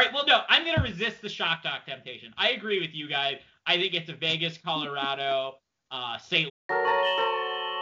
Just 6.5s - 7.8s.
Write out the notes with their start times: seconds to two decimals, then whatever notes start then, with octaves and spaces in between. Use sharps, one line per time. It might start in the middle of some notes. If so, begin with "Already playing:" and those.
6.69 F#3 A4 A#4 A#6
6.85 C#5 A5 A#5 C#6 F#7
7.03 E7 F#7 G7
7.18 A4 C5